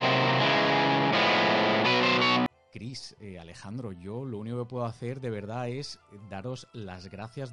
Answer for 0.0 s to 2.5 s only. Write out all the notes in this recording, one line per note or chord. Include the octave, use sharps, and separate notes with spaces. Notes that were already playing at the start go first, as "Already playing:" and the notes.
Already playing: C3 D#3 F#3 A#3 C5
C#3 E3 G#3
A2 F3 G#3 B3
B2 F#3 B3 B4
C5
C#5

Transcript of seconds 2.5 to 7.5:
Cris, eh, Alejandro, yo lo único que puedo hacer de verdad es daros las gracias